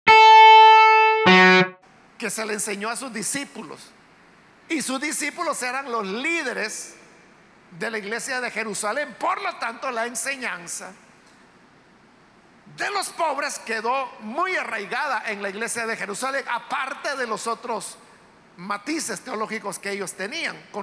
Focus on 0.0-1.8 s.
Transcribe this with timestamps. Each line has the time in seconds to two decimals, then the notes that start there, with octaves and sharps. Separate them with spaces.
0.08 A4
1.27 F#3